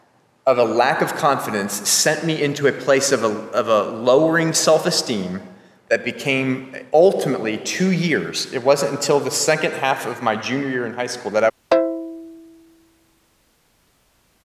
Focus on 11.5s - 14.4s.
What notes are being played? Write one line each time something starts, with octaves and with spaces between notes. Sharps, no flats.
E4 C5 E5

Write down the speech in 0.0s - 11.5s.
of a lack of confidence sent me into a place of a, of a lowering self esteem that became ultimately two years. It wasn't until the second half of my junior year in high school that I